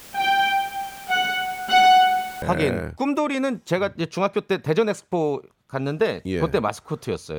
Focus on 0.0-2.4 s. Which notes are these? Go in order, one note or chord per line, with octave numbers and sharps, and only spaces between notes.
G5
F#5
F#5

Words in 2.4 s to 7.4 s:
하긴 꿈돌이는 제가 이제 중학교 때 대전 엑스포 갔는데 예. 그때 마스코트였어요.